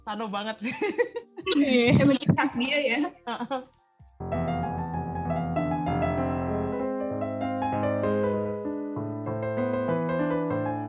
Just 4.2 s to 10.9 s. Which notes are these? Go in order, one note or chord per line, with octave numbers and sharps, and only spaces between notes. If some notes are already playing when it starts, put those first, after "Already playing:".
Already playing: F1
E2 E5
F5
E2 G#5
A5
F1 G#5
G#5
E2
E5
F5
D3 E5
G#5
F1 F5
E5
C4
G#3
B4
C4 C5
D5
G#2
E5
C4 F5
G#5
G#2
D5
G#3 C5
B4
G#3
B4
D4
A2
A2 C5
C5
B3 C5
C5
E3 B4
C5
D4
B4
A2 C5
G#5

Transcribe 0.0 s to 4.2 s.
Sano banget sih. Emang ciri khas dia ya.